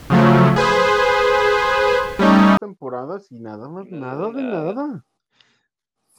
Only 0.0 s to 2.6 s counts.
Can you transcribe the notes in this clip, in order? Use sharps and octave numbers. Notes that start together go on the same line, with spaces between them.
C#3 F3 F#3 A3
G#4 B4 C5
G3 A3 C#4 D#4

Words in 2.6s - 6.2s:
temporadas y nada más, Nada, nada de nada. nada.